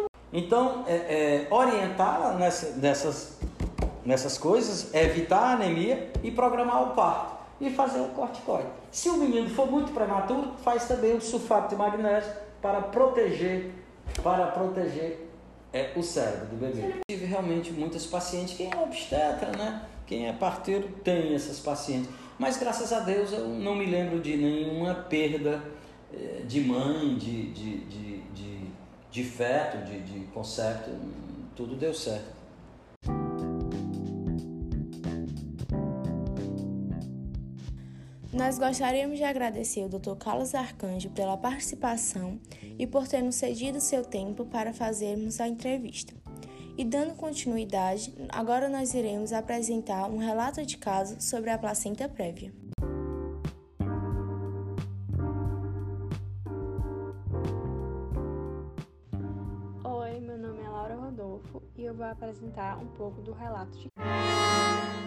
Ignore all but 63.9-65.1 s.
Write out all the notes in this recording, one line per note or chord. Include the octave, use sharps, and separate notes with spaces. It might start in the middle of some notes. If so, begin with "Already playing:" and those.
G2 A3 F4 G#4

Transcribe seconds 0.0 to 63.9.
Então, é, é, nessa, nessas, nessas coisas, evitar a anemia e programar o parto e fazer o corticoide. Se o menino for muito prematuro, faz também o sulfato de magnésio para proteger, para proteger é, o cérebro do bebê. Tive realmente muitas pacientes, quem é obstetra, né? Quem é parteiro tem essas pacientes. Mas graças a Deus eu não me lembro de nenhuma perda é, de mãe, de, de, de, de, de feto, de, de concepto. Tudo deu certo. Nós gostaríamos de agradecer ao Dr. Carlos Arcanjo pela participação e por ter nos cedido seu tempo para fazermos a entrevista. E dando continuidade, agora nós iremos apresentar um relato de caso sobre a placenta prévia. Oi, meu nome é Laura Rodolfo e eu vou apresentar um pouco do relato de